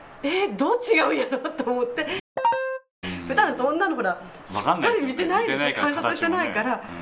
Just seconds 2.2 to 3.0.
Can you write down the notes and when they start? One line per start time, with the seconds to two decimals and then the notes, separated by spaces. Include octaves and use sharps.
2.37 C5
2.45 A#5
2.52 C5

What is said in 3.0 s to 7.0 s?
うん。普段そんなのほらしっかり見てない見てないから観察してないから、